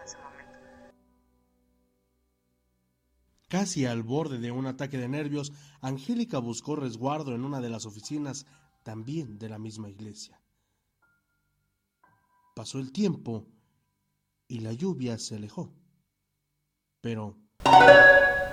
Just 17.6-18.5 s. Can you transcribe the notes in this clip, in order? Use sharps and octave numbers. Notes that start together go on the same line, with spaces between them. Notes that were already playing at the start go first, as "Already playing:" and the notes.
A#5
F#5
B4
C#5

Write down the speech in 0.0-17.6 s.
ese momento. Casi al borde de un ataque de nervios, Angélica buscó resguardo en una de las oficinas también de la misma iglesia. Pasó el tiempo y la lluvia se alejó. Pero